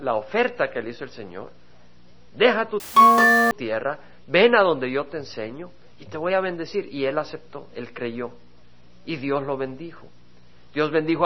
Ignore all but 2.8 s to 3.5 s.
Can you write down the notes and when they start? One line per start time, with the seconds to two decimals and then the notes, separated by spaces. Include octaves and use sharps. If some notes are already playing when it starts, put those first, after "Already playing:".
2.96 A#3 C#6
3.18 D5